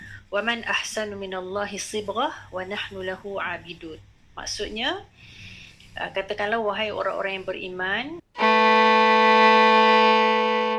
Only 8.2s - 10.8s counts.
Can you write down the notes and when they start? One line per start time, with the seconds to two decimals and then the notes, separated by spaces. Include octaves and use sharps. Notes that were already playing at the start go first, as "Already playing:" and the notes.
8.38 A3 B4